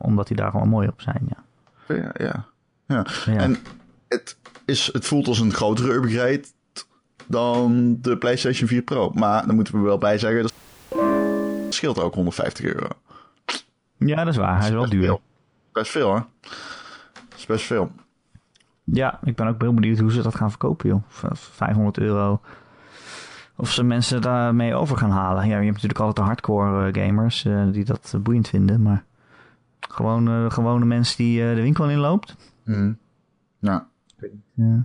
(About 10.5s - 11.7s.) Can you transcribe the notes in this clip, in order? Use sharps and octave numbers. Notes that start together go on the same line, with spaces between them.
G#3 C#4 E4 C5 D5